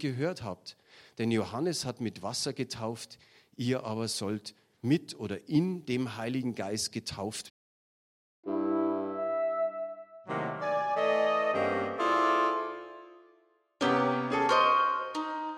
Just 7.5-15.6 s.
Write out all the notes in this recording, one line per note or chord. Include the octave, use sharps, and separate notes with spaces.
G2 E4
E5
A2 C3 D#3 F#3 A3 A#3
D5 G#5
E3 A3 D5 D#5
G2 A#3 C4 C#4 F#4 G4
E4 F4 G#4 A4 C5 D5
C3 A#3 B3 C#4 G4
C#4 G#4 A4
F#4 C5 D#5 F6
D#4